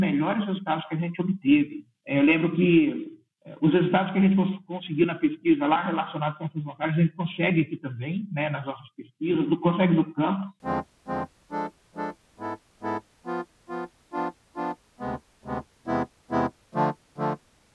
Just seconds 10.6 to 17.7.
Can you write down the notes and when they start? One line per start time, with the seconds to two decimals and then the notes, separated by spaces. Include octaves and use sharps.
10.64 E2 D3 F3 G#3 C4
11.08 E2 D3 F3 G#3 C4
11.51 F3 G#3 D4 A4
11.95 F3 G#3 D4 A4
12.38 G#2 G#3 B3 E4 A4
12.82 G#2 G#3 B3 E4 A4
13.25 F3 B3 F4
13.69 F3 B3 F4
14.13 F3 B3 D4 F4
14.56 F3 B3 D4 F4
15.00 D2 C3 G#3 B3
15.44 D2 C3 G#3 B3
15.87 E2 C3 G#3 B3 E4
16.31 E2 C3 G#3 B3 E4
16.74 D3 F3 A3
17.18 D3 F3 A3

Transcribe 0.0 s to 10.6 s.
melhores resultados que a gente obteve. É, eu lembro que é, os resultados que a gente conseguiu na pesquisa lá relacionados com essas locais, a gente consegue aqui também, né, nas nossas pesquisas, do, consegue no campo.